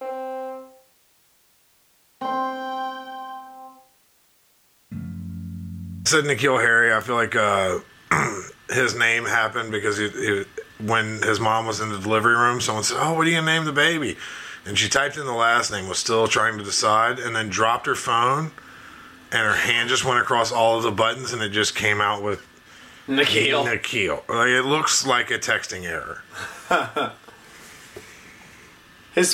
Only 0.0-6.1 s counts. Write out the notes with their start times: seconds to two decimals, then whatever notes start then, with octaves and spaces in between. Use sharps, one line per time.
0.01 C4
2.21 C4 G5 C6
4.92 F#2 C#3 F3 A3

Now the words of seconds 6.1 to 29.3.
said N'Keal Harry. I feel like uh, his name happened because he, he, when his mom was in the delivery room, someone said, "Oh, what are you gonna name the baby?" And she typed in the last name, was still trying to decide, and then dropped her phone, and her hand just went across all of the buttons, and it just came out with N'Keal. N'Keal. Like, it looks like a texting error. His